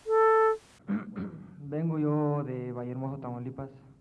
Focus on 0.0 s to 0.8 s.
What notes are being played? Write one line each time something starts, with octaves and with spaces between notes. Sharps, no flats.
A4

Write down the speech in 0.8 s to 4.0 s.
Vengo yo de Vallehermoso, Tamaulipas,